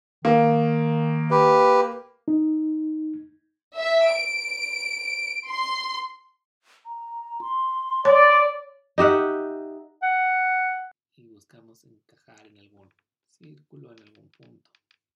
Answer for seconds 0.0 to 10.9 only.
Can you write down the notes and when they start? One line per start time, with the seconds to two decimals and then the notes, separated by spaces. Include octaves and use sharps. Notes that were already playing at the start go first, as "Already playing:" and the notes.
0.25 D#3 A#3
1.31 G4 B4
2.28 D#4
3.76 E5
4.14 D7
5.48 C6
6.86 A#5
7.41 C6
8.05 C#5 D5
8.98 D#4 G4 E5 F#5
10.03 F#5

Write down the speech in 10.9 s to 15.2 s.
y buscamos encajar en algún círculo, en algún punto